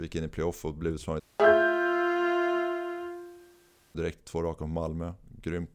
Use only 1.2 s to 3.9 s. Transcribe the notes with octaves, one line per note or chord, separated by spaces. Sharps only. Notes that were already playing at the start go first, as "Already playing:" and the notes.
A3 E4 F4 G#4 E5 G6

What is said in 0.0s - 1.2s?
gick in i playoff och blev utslagna